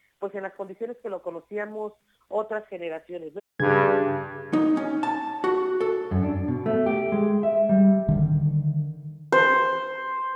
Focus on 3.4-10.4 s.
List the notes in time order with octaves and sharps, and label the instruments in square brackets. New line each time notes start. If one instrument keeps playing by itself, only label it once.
[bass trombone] G2 [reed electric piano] C#3 G#4 G#6
[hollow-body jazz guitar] D#4
C#4
A5
F#4
A4
F#2
D4
B2
A3
G4
G#3
E5
G3
[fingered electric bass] D3 D#3
[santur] C5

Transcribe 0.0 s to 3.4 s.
pues en las condiciones que lo conocíamos otras generaciones, ¿no?